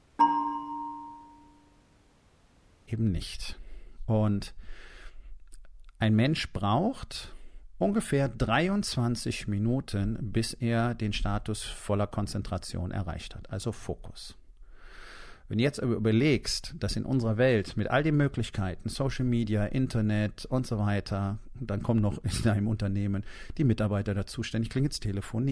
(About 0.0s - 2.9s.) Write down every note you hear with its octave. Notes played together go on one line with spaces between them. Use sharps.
D4 A#5 C6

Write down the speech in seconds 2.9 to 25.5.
eben nicht. Und ein Mensch braucht ungefähr 23 Minuten, bis er den Status voller Konzentration erreicht hat, also Fokus. Wenn du jetzt aber überlegst, dass in unserer Welt mit all den Möglichkeiten, Social Media, Internet und so weiter, dann kommen noch in deinem Unternehmen die Mitarbeiter dazu, ständig klingelt das Telefon, eine